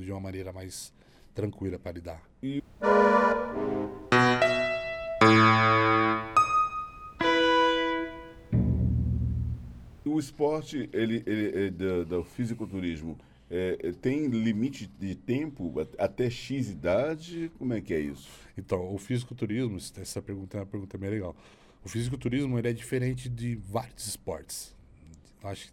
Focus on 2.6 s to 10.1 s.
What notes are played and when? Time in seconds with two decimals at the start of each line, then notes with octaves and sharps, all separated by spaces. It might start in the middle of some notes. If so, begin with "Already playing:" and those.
2.82 G#3 A#3 A#4 B4 D5
3.51 G#2 C3
4.12 B2
4.42 E5
5.21 A2
6.37 D#6
7.21 E4 B4
8.52 A#1 D#2 B2 F#3